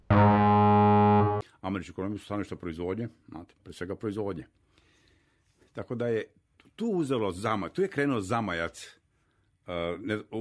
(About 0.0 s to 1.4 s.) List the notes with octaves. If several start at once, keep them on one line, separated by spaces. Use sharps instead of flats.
G#2